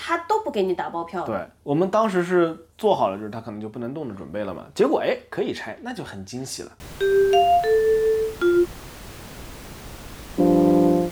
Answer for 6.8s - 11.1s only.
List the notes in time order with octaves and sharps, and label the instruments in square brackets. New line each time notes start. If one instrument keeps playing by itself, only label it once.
[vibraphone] G4
F5
A4
F4
[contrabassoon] G2 [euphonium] F3